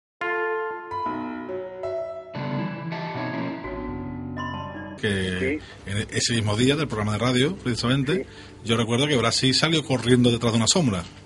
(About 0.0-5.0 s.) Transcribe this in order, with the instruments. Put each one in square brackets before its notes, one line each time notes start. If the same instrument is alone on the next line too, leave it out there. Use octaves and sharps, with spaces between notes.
[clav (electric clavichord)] F4 [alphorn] A4
[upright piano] B5
B1
F#3
E5
[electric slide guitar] C#3 G3 A3 B3 D4
E3 E4
G4 D#5 E5 F#5 A5
B2 C4 D#4 C#5
F3 A#3 C#4 E4
[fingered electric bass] A1 [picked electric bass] B3 D4 [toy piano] F#4 C#5
[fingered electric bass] F#2 C#3
[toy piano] D#5 B5 C6
[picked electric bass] E1 F#3 G3 [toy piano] A5
[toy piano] D#4 D5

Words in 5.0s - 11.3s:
que sí. en ese mismo día del programa de radio, precisamente, yo recuerdo que Brasi salió corriendo detrás de una sombra,